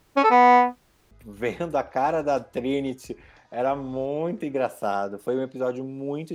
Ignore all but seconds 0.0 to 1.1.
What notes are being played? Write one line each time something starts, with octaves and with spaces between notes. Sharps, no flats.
C#4
A4
B3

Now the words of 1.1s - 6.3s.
vendo a cara da Trinity era muito engraçado. Foi um episódio muito